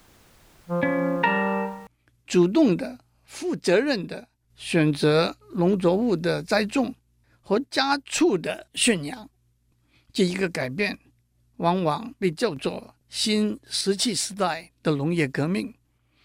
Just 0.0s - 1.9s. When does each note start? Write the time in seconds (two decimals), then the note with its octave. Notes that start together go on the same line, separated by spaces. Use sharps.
0.69 F3
0.83 F3 C#4
1.24 G3 A#4 A5 A#5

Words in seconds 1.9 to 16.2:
主动的、负责任的选择农作物的栽种和家畜的驯养。这一个改变，往往被叫做新石器时代的农业革命。